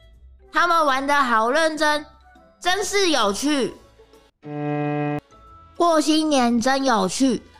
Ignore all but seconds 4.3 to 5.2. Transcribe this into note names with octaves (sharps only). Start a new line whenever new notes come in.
D3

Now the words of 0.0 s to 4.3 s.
他们玩的好认真，真是有趣。